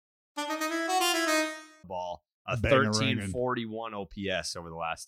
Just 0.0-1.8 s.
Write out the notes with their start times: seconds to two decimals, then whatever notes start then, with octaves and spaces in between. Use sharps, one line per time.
0.37 D4
0.49 D#4
0.60 D#4
0.70 E4
0.88 F#4
1.00 F4
1.13 E4
1.27 D#4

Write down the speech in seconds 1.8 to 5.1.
ball. A Banging, thirteen ringing. forty one OPS over the last